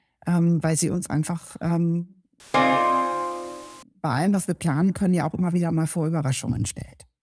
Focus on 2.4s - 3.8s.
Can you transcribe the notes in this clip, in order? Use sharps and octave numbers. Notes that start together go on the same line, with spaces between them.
C4 D#4 F4 C5 D5 G#5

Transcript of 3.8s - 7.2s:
bei allem, was wir planen können, ja auch immer wieder mal vor Überraschungen stellt.